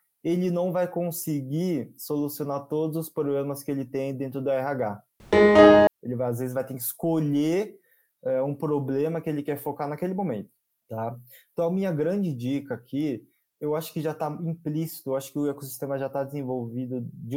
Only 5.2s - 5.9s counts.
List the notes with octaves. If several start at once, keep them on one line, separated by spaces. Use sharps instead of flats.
G#3
D#4 G#4